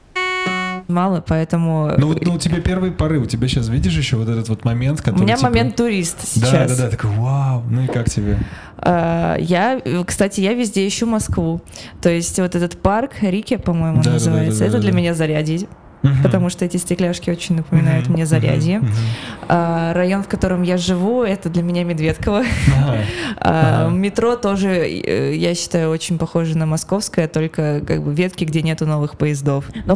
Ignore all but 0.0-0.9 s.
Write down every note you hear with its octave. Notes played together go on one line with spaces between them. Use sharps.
F#4
F#3